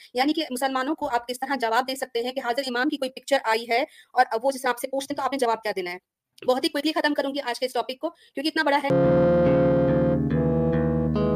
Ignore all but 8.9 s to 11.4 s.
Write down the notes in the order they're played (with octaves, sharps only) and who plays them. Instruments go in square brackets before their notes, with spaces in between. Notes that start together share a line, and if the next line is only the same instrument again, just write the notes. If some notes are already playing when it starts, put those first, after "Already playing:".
Already playing: [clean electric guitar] C#3 [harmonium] F3
[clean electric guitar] D#2
C#3
D#2
[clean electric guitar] D#2 [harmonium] E3
[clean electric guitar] D#2
[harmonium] E3 [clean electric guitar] G#3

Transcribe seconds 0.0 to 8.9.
یعنی کہ مسلمانوں کو آپ کس طرح جواب دے سکتے ہیں کہ حاضر امام کی کوئی پکچر آئی ہے اور اب وہ جس آپ سے پوچھتے ہیں تو آپ نے جواب کیا دینا ہے۔ بہت ہی کوئکلی ختم کروں گی آج کے اس ٹاپک کو، کیونکہ اتنا بڑا ہے